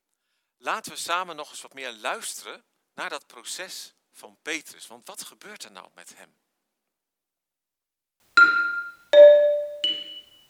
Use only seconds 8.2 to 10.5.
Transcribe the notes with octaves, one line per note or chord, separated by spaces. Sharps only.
F6
D5
F#7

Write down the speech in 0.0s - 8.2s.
Laten we samen nog eens wat meer luisteren naar dat proces van Petrus. Want wat gebeurt er nou met hem?